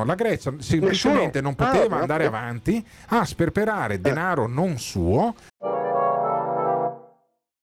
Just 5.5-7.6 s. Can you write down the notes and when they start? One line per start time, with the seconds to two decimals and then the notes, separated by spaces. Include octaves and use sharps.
5.62 C#3 E3 G3 A#3 D5
5.72 C#5
5.83 D5
5.94 C#5
6.24 A4
6.56 A4
6.65 G4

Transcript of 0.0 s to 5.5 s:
La Grecia semplicemente non Ah, poteva no. andare avanti a sperperare denaro non suo